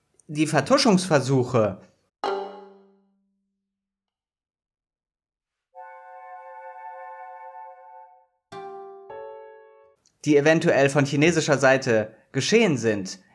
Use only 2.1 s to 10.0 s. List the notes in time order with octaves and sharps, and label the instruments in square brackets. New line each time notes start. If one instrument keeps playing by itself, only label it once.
[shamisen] G3 G4 G#4
[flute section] C5 F#5 A5
[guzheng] F4 G4
[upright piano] A4 C#5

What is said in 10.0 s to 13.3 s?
die eventuell von chinesischer Seite geschehen sind,